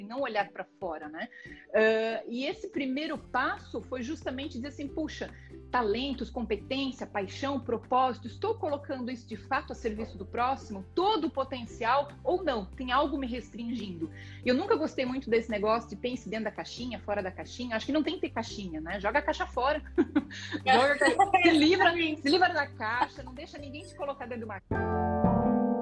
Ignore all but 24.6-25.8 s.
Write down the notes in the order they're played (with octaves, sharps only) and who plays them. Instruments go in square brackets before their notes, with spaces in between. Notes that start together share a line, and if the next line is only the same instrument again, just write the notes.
[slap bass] F2 [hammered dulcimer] A3 G4
[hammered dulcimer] D3
[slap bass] D1 F#3 [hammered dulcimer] B2 A#3
[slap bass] G#3 B3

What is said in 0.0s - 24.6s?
e não olhar para fora, né? Uh, e esse primeiro passo foi justamente dizer assim: puxa, talentos, competência, paixão, propósito, estou colocando isso de fato a serviço do próximo? Todo o potencial ou não? Tem algo me restringindo? Surgindo. Eu nunca gostei muito desse negócio de pense dentro da caixinha, fora da caixinha. Acho que não tem que ter caixinha, né? Joga a caixa fora. Joga, se, livra, se livra da caixa, não deixa ninguém te colocar dentro de uma